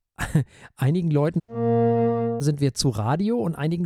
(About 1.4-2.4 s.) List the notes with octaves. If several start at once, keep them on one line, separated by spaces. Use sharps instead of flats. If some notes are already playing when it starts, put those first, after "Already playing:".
A#2 A#3